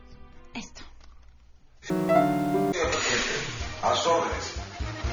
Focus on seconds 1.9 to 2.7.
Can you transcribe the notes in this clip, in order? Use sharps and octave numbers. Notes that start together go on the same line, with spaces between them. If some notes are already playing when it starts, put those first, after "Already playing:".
Already playing: D#3 E3 F#3
E5
D3 F5
G3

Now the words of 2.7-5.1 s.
A órdenes.